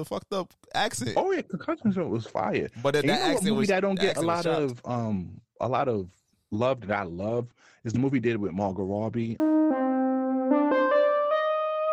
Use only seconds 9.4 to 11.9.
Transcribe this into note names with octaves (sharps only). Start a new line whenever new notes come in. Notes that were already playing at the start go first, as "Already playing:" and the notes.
Already playing: D#4
C4
D4
C5
D5
D#5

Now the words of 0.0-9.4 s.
the fucked up accent. Oh yeah, concussion Zone was fire. But that And you accent was- that don't get a lot of um a lot of love that I love is the movie did with Margot Robbie.